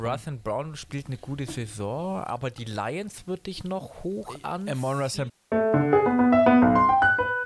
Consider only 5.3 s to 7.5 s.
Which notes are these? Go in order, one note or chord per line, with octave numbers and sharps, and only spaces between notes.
A3
D3
G#4
B3
B3
E5
B3
B1
C6
G5
F#6
B4